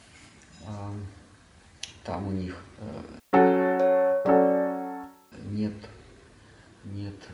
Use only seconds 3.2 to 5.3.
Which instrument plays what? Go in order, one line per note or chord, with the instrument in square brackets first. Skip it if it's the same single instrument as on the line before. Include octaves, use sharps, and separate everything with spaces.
[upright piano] F#3 C#4 F#4 A4 [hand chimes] C#5
[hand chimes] C#5
[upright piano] F#3 C#4 F#4 A4 [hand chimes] D5